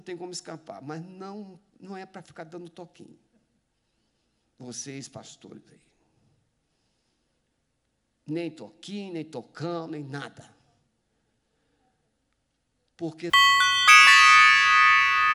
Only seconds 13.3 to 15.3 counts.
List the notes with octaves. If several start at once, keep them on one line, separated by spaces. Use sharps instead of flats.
C#6 B6 G7
F#6
D#6 G#6 C#7 D7 E7
C#6 A6 B6